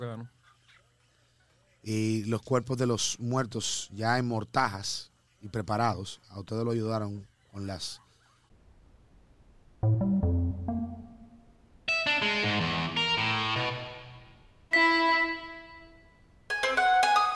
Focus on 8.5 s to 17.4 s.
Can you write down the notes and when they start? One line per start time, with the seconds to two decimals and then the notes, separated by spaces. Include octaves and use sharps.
9.83 A2
10.01 G3
10.23 F2
10.68 A#3
11.89 E5
12.07 D4
12.22 G#3
12.43 G#2
12.60 E2
12.97 A#4
13.18 A2
13.56 B2
14.73 E4 B6
16.50 G#5
16.63 C4
16.77 F#5
17.03 G#5
17.16 D#6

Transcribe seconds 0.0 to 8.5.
quedarnos. Y los cuerpos de los muertos ya en mortajas y preparados, a ustedes lo ayudaron con las